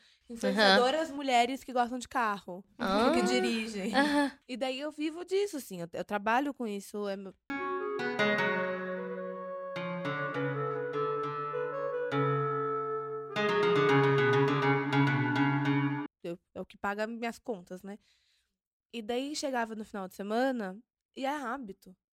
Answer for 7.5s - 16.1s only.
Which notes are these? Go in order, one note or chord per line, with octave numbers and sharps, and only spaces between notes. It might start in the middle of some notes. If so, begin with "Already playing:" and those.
Already playing: C#4
F#4
G#4
B3 B4
G#3 C#5
F#3 C#5
C#5
C#5
B4
B4
C#5
F3
D3
C#3 B4
A4
B4
D3 A4
D3
B4
C#5
B4
C#3 A4
G#4
G#3
F#3
F3
D3
C#3
C#3
B2
C#3
D3 G#4
C#3
C#4
C#4
D4
C#3
B2
C#3
C#3